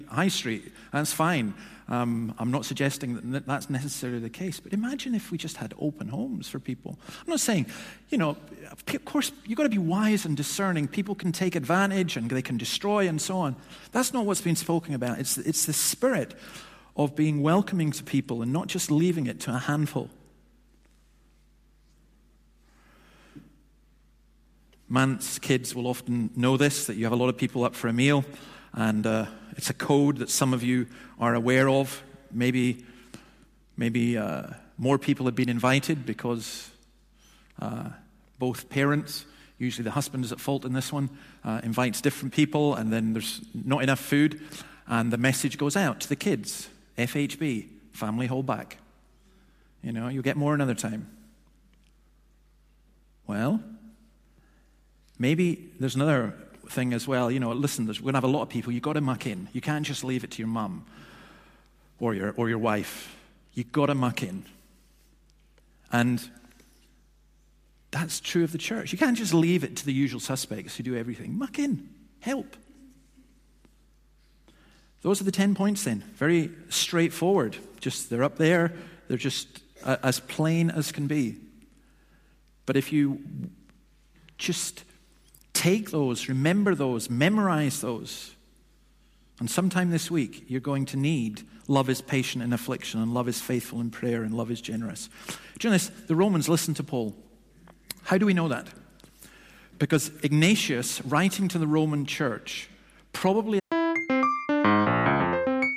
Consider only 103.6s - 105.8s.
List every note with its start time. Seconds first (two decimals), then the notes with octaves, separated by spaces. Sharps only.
103.72 E4
103.96 C7
104.10 C4
104.23 D6
104.49 D4
104.64 G#2
104.86 A#1
105.06 C#2
105.20 F2
105.33 C5
105.47 C4
105.62 C#7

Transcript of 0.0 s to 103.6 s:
High Street. That's fine. Um, I'm not suggesting that that's necessarily the case, but imagine if we just had open homes for people. I'm not saying, you know, of course, you've got to be wise and discerning. People can take advantage and they can destroy and so on. That's not what's been spoken about. It's, it's the spirit of being welcoming to people and not just leaving it to a handful. Manse kids will often know this that you have a lot of people up for a meal, and uh, it's a code that some of you are aware of. Maybe, maybe uh, more people have been invited because uh, both parents, usually the husband is at fault in this one, uh, invites different people, and then there's not enough food, and the message goes out to the kids FHB, family hold back. You know, you'll get more another time. Well, Maybe there's another thing as well. You know, listen, we're going to have a lot of people. You've got to muck in. You can't just leave it to your mum or your, or your wife. You've got to muck in. And that's true of the church. You can't just leave it to the usual suspects who do everything. Muck in, help. Those are the 10 points then. Very straightforward. Just they're up there, they're just uh, as plain as can be. But if you just Take those, remember those, memorize those. And sometime this week, you're going to need love is patient in affliction, and love is faithful in prayer, and love is generous. Do you know this? The Romans listened to Paul. How do we know that? Because Ignatius, writing to the Roman church, probably